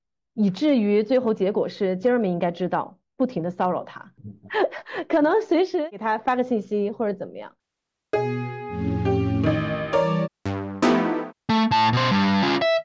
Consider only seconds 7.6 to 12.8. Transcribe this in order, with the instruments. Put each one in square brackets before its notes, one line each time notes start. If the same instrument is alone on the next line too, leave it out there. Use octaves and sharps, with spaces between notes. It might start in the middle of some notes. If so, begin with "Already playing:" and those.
[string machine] B2 [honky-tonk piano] G#4
[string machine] F2 A2 C#4
[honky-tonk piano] G4
A1 D#3
[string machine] E3 G3 A5 [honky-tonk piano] A#4 C#5 D5
[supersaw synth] G2
F3 A3 B3 D#4 E4 G4
[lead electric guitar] A3
A2 A5
B2 C5
G2
C#4 F4
E5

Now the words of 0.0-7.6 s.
以至于最后结果是杰瑞米应该知道。不停的骚扰他，可能随时给他发个信息或者怎么样。